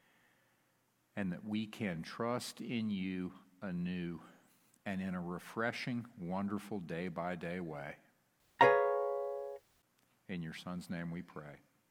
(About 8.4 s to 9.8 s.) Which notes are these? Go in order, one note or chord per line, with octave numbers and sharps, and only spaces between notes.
G#4 B4 C#5 F5 A#5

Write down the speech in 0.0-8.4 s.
and that we can trust in you anew and in a refreshing, wonderful, day by day way.